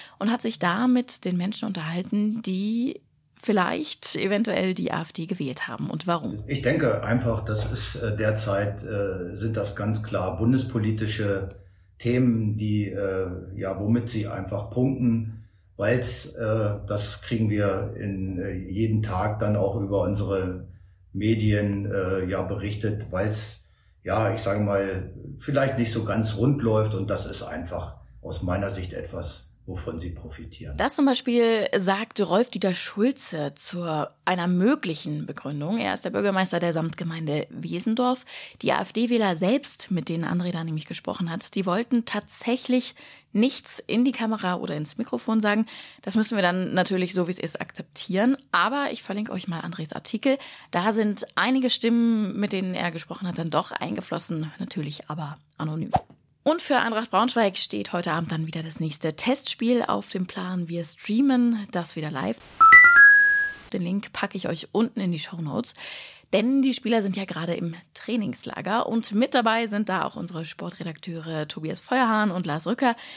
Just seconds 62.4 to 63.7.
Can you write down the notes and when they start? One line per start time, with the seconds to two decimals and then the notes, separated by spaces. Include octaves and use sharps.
62.61 E6
62.72 B6
62.84 F6
62.96 G#6